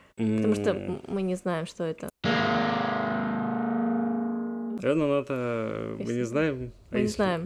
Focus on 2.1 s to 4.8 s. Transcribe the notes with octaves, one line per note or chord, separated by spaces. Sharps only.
G#3 A#3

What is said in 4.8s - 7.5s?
Наверное, надо... Мы Если- не знаем. А мы не если- знаем.